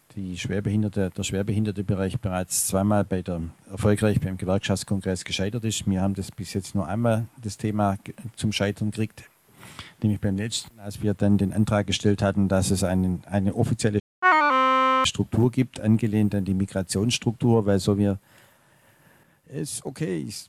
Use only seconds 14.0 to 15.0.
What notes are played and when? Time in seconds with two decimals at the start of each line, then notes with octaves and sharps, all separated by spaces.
14.23 F#4
14.32 D#4
14.41 D4
14.51 C4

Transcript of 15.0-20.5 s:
Struktur gibt, angelehnt an die Migrationsstruktur, weil so wir ist okay,